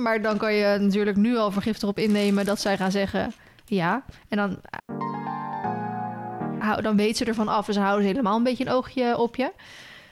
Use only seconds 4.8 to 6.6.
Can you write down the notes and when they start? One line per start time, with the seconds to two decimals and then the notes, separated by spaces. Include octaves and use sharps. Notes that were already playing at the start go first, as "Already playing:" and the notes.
4.89 D3 G3 A#3
5.01 A#5 C6
5.14 G#5 A#5
5.27 G5 A5
5.53 A5
5.64 A#2 F3 G#3 F#5 G#5
6.40 D#3 G3 A#3